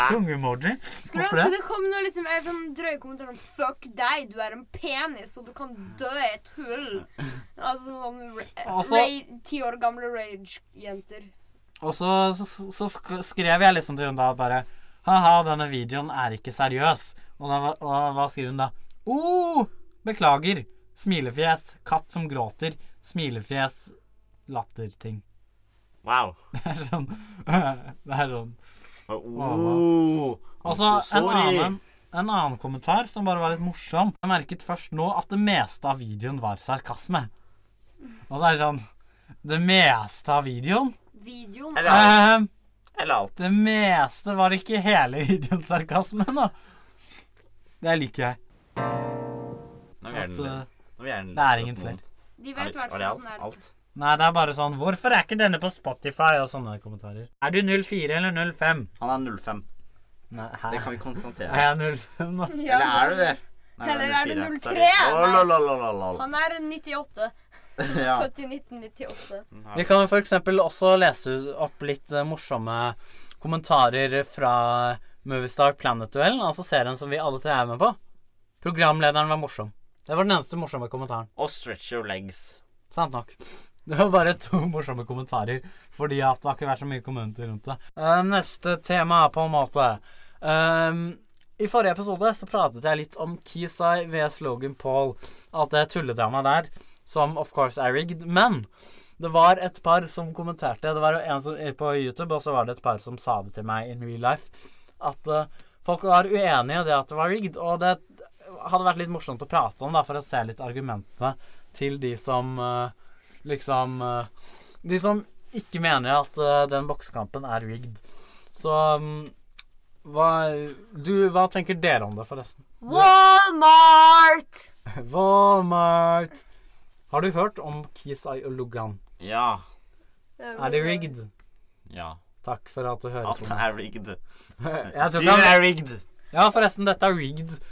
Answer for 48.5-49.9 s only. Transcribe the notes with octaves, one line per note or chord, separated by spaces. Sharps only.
B1 C#3 A#3 C5 D5 E5